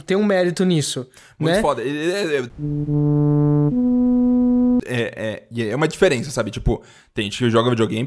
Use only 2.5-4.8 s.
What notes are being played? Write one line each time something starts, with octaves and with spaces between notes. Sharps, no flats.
D3
D3
B3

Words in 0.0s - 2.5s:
Tem um mérito nisso. Muito né? foda. É,